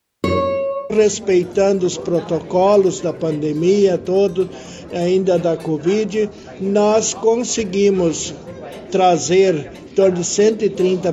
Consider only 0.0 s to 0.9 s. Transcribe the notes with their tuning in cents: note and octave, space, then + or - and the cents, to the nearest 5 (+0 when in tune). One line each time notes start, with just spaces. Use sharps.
C#5 -15